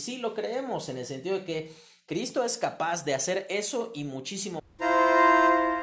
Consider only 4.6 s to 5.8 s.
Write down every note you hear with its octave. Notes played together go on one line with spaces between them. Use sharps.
E4 F4 C5 A#5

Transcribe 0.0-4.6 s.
sí lo creemos en el sentido de que Cristo es capaz de hacer eso y muchísimo